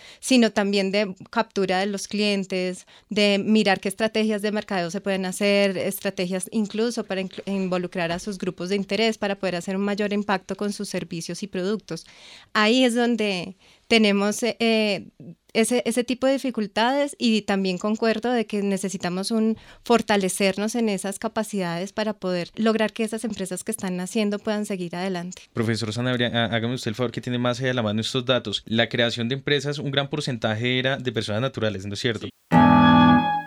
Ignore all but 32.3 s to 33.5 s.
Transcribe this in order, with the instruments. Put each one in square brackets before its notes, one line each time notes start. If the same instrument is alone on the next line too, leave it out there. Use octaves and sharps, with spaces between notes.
[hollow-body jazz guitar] E2 G#2 [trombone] D4 [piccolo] G#5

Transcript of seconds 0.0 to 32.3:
sino también de captura de los clientes, de mirar qué estrategias de mercadeo se pueden hacer, estrategias incluso para involucrar a sus grupos de interés para poder hacer un mayor impacto con sus servicios y productos. Ahí es donde tenemos eh, ese, ese, tipo de dificultades y también concuerdo de que necesitamos un fortalecernos en esas capacidades para poder lograr que esas empresas que están naciendo puedan seguir adelante. Profesor Sanabria, hágame usted el favor que tiene más allá de la mano estos datos. La creación de empresas, un gran porcentaje era de personas naturales, ¿no es cierto?